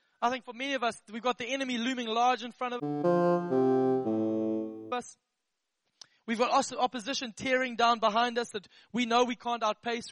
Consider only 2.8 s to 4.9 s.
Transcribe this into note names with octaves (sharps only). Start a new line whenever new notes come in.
D3
F3
C3
A2